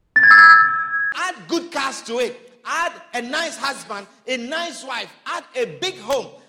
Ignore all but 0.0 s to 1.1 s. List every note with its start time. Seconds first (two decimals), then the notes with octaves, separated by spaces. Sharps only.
0.16 A6
0.23 G#6
0.31 E6
0.38 G#6